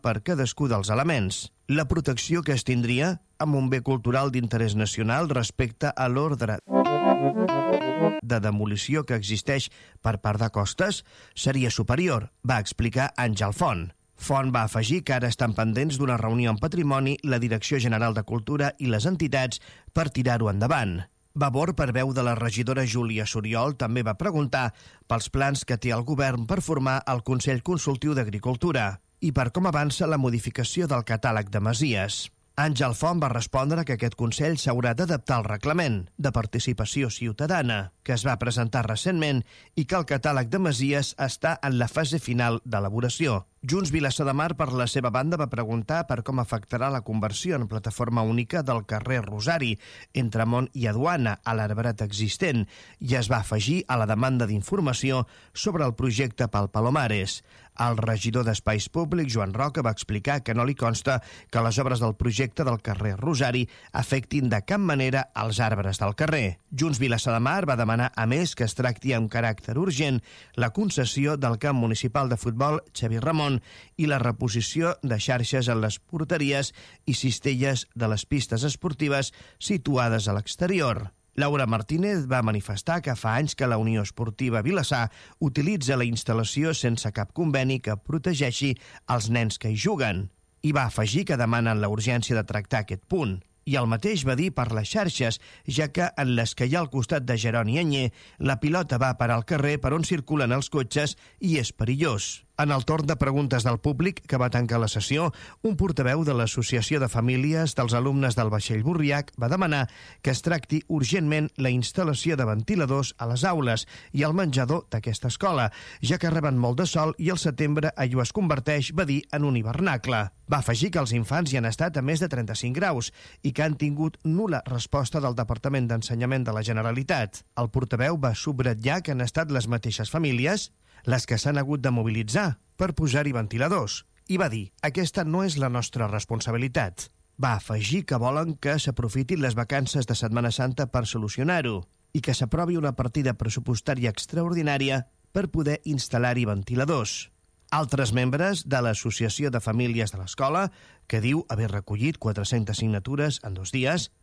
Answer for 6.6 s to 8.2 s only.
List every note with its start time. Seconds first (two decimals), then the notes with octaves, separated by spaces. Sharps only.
6.70 G3 C4 E4
6.86 D3 F4
7.02 G3 C4 E4
7.17 C#3
7.33 F#3 A3
7.49 C#3 E4
7.65 F#3 A3
7.73 D4
7.80 C3 D#4
7.96 E3 G#3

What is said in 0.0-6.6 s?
per cadascú dels elements. La protecció que es tindria amb un bé cultural d'interès nacional respecte a l'ordre